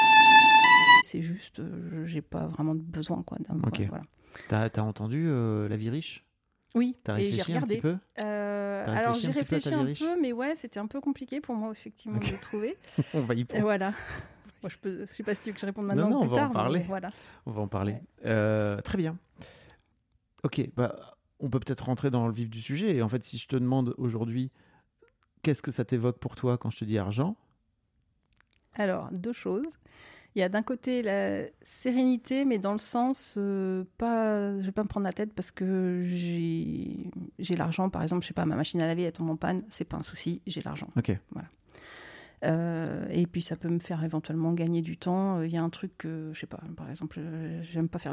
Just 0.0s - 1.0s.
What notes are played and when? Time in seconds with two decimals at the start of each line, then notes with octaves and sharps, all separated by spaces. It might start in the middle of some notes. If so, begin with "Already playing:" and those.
Already playing: A5
0.64 B5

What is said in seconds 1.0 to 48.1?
C'est juste, euh, j'ai pas vraiment de besoin, quoi. d'un- voilà. T'as as entendu euh, La vie riche? Oui, T'as et j'ai réfléchi un regardé. petit peu Euh, T'as alors j'ai petit peu à ta réfléchi vie un riche peu, mais ouais, c'était un peu compliqué pour moi effectivement de le trouver. On va y Et prendre. voilà. Moi, je peux, je sais pas si tu veux que je réponde maintenant non, ou on plus va en tard. mais parler. voilà. On va en parler. Euh, très bien. Ok, bah, on peut peut-être rentrer dans le vif du sujet. Et en fait, si je te demande aujourd'hui, qu'est-ce que ça t'évoque pour toi quand je te dis argent? Alors, deux choses. Il y a d'un côté la sérénité, mais dans le sens, euh, pas, je vais pas me prendre la tête parce que j'ai j'ai l'argent. Par exemple, je sais pas, ma machine à laver elle tombe en panne, c'est pas un souci, j'ai l'argent. Ok. Euh, et puis ça peut me faire éventuellement gagner du temps. Il y a un truc que, je sais pas, par exemple, euh, j'aime pas faire